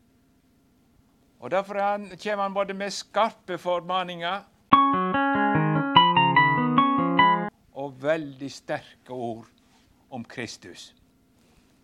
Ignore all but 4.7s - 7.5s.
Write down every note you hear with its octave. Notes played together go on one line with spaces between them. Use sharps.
C#4 C#6
F#3
C#4
G#3
D#3
C#4
F3 B5
C#3 A#5
D#3 B5
B3
C#4 C#6
F3
G#3 B5